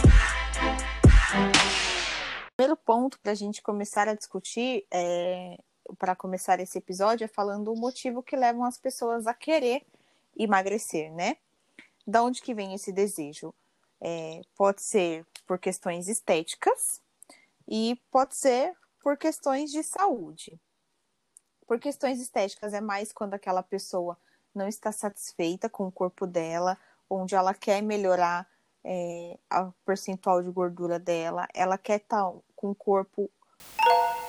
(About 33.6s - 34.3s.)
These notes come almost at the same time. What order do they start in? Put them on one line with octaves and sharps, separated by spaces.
A5 A#5 B4 F5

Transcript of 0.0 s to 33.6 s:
Primeiro ponto para a gente começar a discutir, é, para começar esse episódio, é falando o motivo que levam as pessoas a querer emagrecer, né? Da onde que vem esse desejo? É, pode ser por questões estéticas e pode ser por questões de saúde. Por questões estéticas é mais quando aquela pessoa não está satisfeita com o corpo dela, onde ela quer melhorar é, a percentual de gordura dela, ela quer estar tá com o corpo